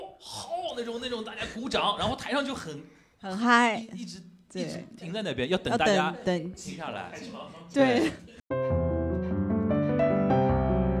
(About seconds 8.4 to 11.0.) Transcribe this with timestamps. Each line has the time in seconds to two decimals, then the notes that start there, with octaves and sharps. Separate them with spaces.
8.50 C3 C5
8.70 E2
8.90 E3
9.10 F#3
9.31 G2
9.50 A3
9.69 D3 D5
9.89 B3
9.99 E5
10.10 G3
10.30 C3 G5
10.49 C2
10.69 F#3